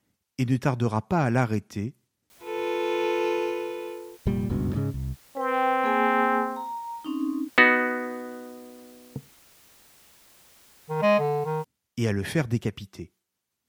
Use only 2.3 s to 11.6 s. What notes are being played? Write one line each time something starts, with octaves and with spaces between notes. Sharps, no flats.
F4 A4 B4
F1 A#2 G3
F#1 C#2 G2 B2
G#2 C#3 G#3
C2
C4 B4 G5
A#3 G#4 G#5
A#5
C4 C#4 D#4
B3 D#4 F#4
D#3
G#3
D3
D#3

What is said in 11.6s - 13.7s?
et à le faire décapiter.